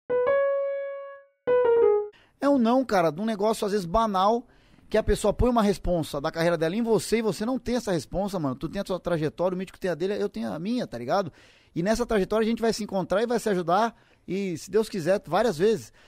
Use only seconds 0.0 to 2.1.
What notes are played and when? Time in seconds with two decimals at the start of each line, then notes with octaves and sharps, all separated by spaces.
0.10 B4
0.27 C#5
1.47 B4
1.65 A#4
1.76 A#4
1.82 G#4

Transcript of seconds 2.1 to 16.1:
É um não, cara, de um negócio às vezes banal que a pessoa põe uma responsa da carreira dela em você e você não tem essa responsa, mano. Tu tem a sua trajetória, o mítico tem a dele, eu tenho a minha, tá ligado? E nessa trajetória a gente vai se encontrar e vai se ajudar e, se Deus quiser, várias vezes.